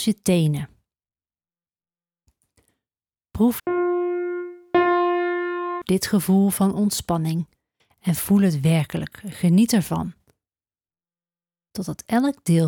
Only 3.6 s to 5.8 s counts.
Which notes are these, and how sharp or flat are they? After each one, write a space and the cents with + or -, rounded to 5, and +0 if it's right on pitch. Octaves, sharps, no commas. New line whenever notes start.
F4 +20
F4 +10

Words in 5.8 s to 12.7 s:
dit gevoel van ontspanning en voel het werkelijk. Geniet ervan. Totdat elk deel